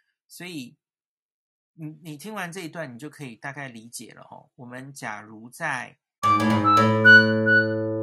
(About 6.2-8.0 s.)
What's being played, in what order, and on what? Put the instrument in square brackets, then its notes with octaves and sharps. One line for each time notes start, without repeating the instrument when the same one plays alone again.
[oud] G#2 [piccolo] D6
[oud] A2
G#2
[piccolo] E6
[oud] A2
[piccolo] F#6
F#6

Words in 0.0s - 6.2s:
所以你你听完这一段，你就可以大概理解了哦。我们假如在